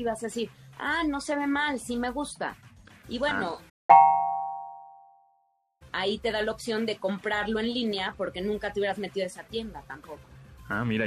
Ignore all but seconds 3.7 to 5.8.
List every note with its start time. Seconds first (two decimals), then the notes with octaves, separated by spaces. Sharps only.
3.89 F5 G5 A#5 C#6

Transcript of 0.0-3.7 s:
vas a decir, ah, no se ve mal, sí me gusta. Y bueno,